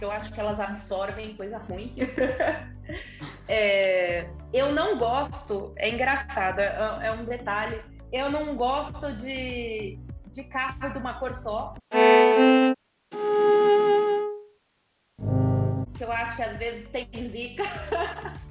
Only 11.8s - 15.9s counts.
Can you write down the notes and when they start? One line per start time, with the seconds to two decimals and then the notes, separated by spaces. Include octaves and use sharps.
11.93 A3 B3
12.36 C4
13.17 G#4
15.20 G#1 C3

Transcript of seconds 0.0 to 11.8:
que eu acho que elas absorvem coisa ruim. é, eu não gosto, é engraçado, é, é, um detalhe. Eu não gosto de, de carro de uma cor só,